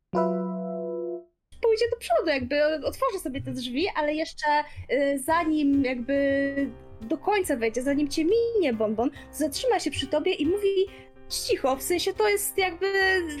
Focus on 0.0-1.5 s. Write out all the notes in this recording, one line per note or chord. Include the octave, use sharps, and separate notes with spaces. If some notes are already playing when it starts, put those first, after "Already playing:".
F#3 F4 B4 E5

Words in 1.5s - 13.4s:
pójdzie do przodu, jakby otworzy sobie te drzwi, ale jeszcze y, zanim jakby do końca wejdzie, zanim cię minie bonbon, zatrzyma się przy tobie i mówi cicho, w sensie to jest jakby...